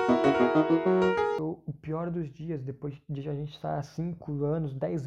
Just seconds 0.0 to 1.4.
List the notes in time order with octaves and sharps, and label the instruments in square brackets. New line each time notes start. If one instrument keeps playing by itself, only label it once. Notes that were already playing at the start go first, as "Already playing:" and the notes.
Already playing: [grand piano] F#4 A#4
[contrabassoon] B2 [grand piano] E4
[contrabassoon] C#3 [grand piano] F#4
[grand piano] A#4
[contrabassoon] B2 [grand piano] G#4
[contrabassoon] D#3
E3
F#3
[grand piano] A#4
G#4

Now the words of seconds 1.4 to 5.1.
o, o pior dos dias, depois de a gente estar há 5 anos, 10